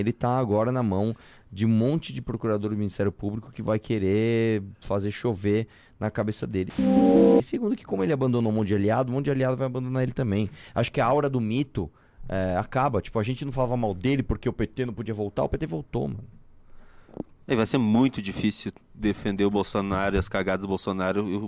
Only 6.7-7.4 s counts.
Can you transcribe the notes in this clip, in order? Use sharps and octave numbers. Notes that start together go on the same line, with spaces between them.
G3 C4
A#3 C#4
G3 C4 E4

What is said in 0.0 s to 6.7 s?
ele tá agora na mão de um monte de procurador do Ministério Público que vai querer fazer chover na cabeça dele.